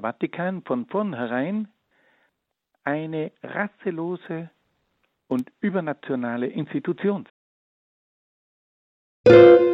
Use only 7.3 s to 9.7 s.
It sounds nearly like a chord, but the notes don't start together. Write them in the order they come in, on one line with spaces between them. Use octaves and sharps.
B4 F4 C5